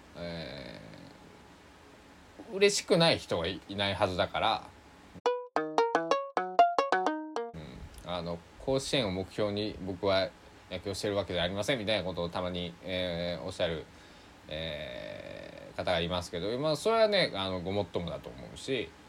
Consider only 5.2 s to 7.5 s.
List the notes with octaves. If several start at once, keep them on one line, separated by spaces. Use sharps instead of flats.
B4
D#3
A#4
E3
C#5
F#3
F5
C#5
F#3
D#4
A#3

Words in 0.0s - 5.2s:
えー、嬉しくない人がいないはずだから、